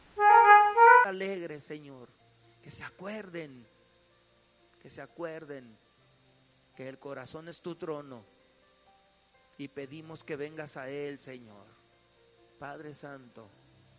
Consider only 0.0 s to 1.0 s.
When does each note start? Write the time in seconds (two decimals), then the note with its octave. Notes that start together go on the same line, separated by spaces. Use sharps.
0.17 G#4
0.29 A#4
0.42 G#4
0.75 A#4
0.86 B4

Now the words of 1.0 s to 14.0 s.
alegre, Señor, que se acuerden, que se acuerden que el corazón es tu trono y pedimos que vengas a Él, Señor Padre Santo,